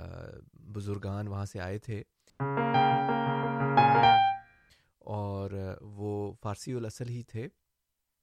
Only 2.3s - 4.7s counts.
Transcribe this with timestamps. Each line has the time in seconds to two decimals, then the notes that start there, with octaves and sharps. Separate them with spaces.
2.40 C#3
2.57 A#3
2.74 C#3 G5
2.91 C#3
3.08 A#3
3.26 C#3
3.43 A#3
3.60 C#3
3.77 A#2 G#5
3.95 A#3
4.03 G5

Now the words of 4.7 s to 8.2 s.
اور وہ فارسی الاصل ہی تھے۔